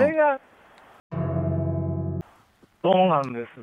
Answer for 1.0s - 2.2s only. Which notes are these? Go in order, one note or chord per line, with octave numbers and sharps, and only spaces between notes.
F1 F#2 C#3 E3